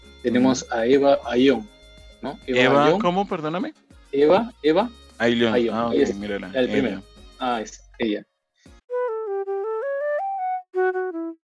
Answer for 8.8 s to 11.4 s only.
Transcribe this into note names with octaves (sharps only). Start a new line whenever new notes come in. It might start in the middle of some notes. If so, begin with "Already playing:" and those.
B4
A4
G4
G4
A4
C#5
D5
G5
F#5
F#4
F#4
E4